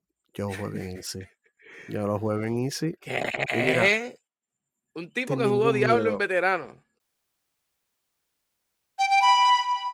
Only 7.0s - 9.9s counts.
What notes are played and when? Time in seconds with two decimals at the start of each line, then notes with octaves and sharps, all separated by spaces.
8.99 G5
9.10 G5
9.22 B5